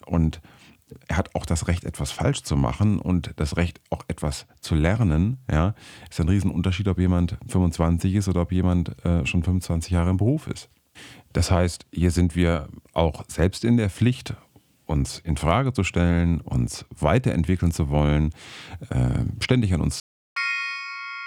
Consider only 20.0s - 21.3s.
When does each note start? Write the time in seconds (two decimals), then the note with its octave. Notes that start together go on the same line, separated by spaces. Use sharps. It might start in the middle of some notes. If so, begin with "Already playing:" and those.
20.36 C#6 F6 A#6 C7 C#7 D#7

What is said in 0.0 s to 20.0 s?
und er hat auch das Recht, etwas falsch zu machen und das Recht, auch etwas zu lernen. Ja, ist ein Riesenunterschied, ob jemand 25 ist oder ob jemand äh, schon 25 Jahre im Beruf ist. Das heißt, hier sind wir auch selbst in der Pflicht, uns in Frage zu stellen, uns weiterentwickeln zu wollen, äh, ständig an uns